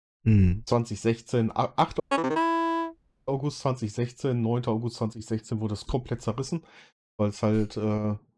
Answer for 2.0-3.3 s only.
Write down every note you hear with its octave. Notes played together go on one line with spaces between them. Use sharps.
C#4
E3
C3
D#3
E4